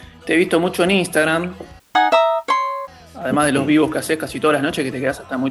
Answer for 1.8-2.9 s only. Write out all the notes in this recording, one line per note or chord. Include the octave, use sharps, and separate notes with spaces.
D#4 F#5 G#5 D#6
E5 A#5 D#6
C#5 C6